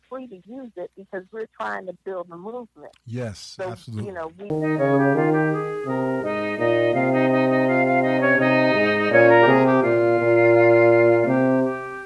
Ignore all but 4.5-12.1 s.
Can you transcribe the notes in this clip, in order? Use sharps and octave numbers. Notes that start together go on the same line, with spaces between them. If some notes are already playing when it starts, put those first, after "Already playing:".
Already playing: D#3
D#4 D#5
C#3 C#4 C#5
G#4
G4
D#3 F4
G4
G#4
C3 A#4
G#2 D#4 D#5
A#2 D#4 D#5
C3 F4 F5
D#4 D#5
D#4 D#5
D#4 D#5
F4 F5
F4 F5
D#4 D#5
C#4 C#5
C3 D#4 D#5
G#2
D#5
A#2 C#4 C#5
A#4
G4
C3 G#4
G4
A#2 F4
A#2
F4
C3 G4
G4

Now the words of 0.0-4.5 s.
free to use it because we're trying to build a movement. Yes. So absolutely. you know, we